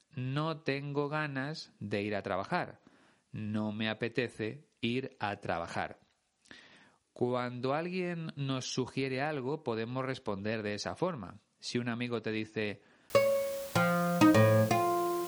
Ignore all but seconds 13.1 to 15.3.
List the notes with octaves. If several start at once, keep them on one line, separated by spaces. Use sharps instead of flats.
C#5
F3
D#4
A2
F4